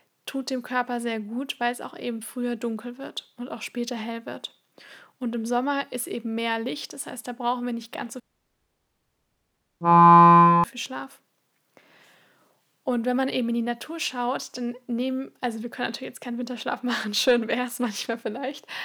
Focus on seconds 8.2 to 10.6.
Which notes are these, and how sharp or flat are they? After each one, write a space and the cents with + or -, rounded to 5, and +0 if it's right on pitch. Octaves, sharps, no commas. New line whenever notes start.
F3 -35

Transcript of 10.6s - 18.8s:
viel Schlaf. Und wenn man eben in die Natur schaut, dann nehmen, also wir können natürlich jetzt keinen Winterschlaf machen, schön wäre es manchmal vielleicht,